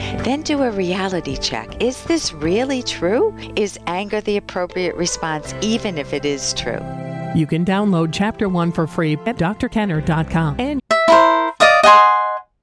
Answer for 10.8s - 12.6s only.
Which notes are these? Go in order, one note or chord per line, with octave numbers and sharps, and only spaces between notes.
E5
E4 A#4 C5
D5 D#5 F5 D#6
D#5 F#5 G#5 C6